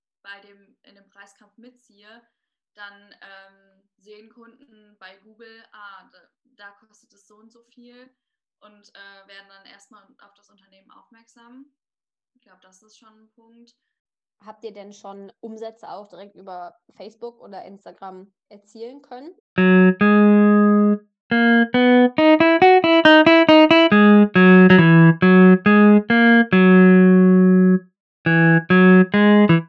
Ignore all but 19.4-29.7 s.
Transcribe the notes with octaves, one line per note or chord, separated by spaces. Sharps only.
F#3
G#3
A#3
B3
D#4
E4
F#4
E4
D#4
E4
D#4
E4
G#3
F#3
F#3
E3
F#3
G#3
A#3
F#3
E3
F#3
G#3
E3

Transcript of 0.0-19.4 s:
bei dem, in dem Preiskampf mitziehe, dann ähm, sehen Kunden bei Google, ah, da, da, kostet es so und so viel und äh, werden dann erstmal auf das Unternehmen aufmerksam. Ich glaube, das ist schon ein Punkt. Habt ihr denn schon Umsätze auch direkt über Facebook oder Instagram erzielen können?